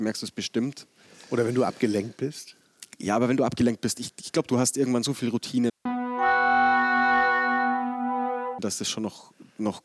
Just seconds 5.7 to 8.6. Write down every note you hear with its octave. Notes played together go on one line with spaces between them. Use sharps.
B3
F#4 G5 E6